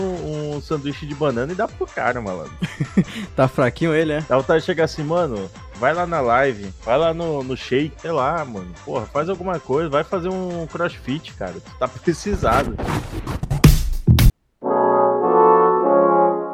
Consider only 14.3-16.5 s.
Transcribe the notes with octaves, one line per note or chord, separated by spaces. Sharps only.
B2 F#3 A3 C#4 G#4
F3 B3 D4 F#4 A4
F3 G#3 C#4